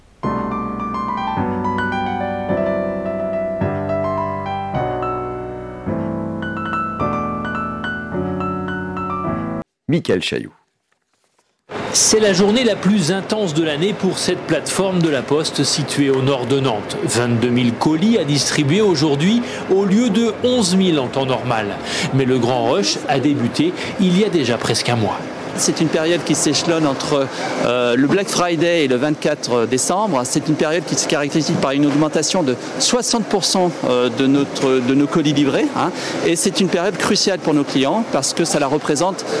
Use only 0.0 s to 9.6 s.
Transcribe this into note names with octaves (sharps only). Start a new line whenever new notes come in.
C2 B2 A3 D4 C6
D6
D6
C6
B5
G5
A5
G2 F#3 B3
B5
F#6
G5
F#5
D5
G1 G2 F#3 C4 E4 D5
E5
D5
E5
E5
E5
G2 D3 G3 D4 E5
E5
C6
B5
G5
B1 B2 F#3 B3 D4 F#5
E6
G2 E3 A3 C4 E4
F#6
E6
F#6
E6
E2 B2 A3 D4 D6
D6
F#6
E6
F#6
F#2 D3 F#3
E6
F#6
E6
D6
A1 A2 E3 B3 E4